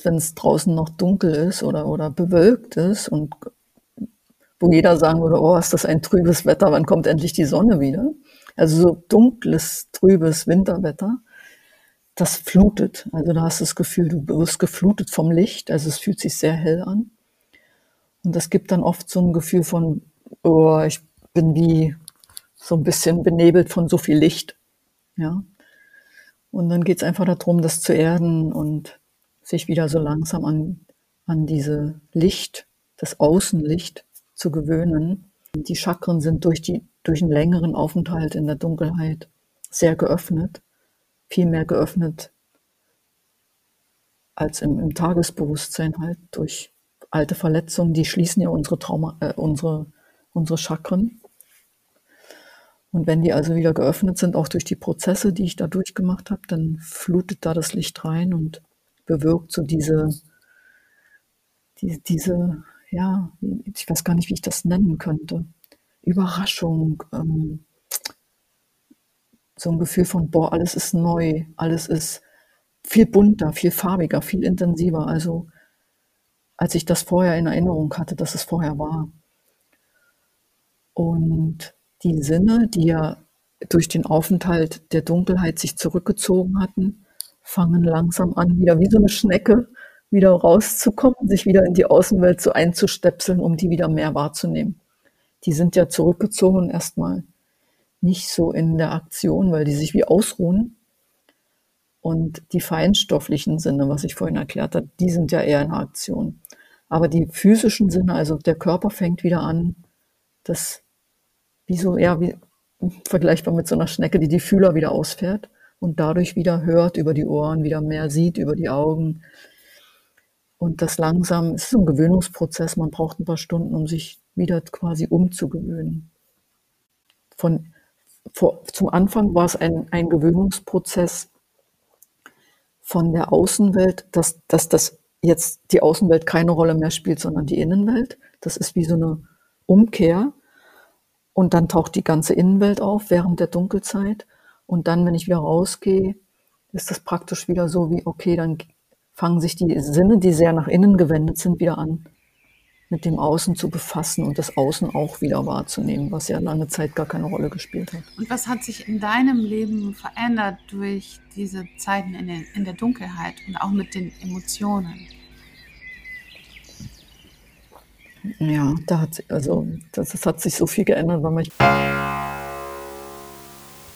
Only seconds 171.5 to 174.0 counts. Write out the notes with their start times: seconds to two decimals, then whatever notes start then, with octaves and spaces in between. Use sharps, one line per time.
171.60 C#2 F5